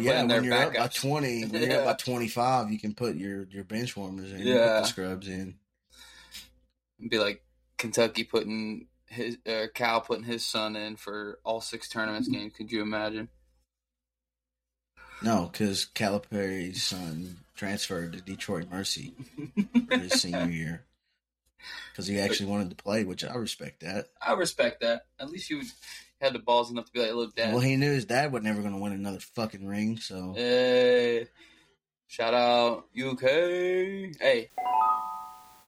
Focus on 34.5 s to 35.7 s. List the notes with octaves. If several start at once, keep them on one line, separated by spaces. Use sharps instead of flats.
F#5
B5
A5
D#6
D6